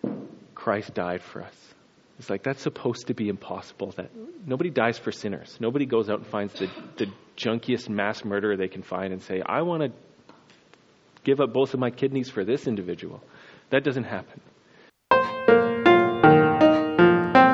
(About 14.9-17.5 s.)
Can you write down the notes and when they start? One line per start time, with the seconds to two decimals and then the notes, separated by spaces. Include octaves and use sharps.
15.11 C5
15.48 A#3
15.86 F4
16.23 D#3
16.61 D#4
16.99 F3
17.35 C4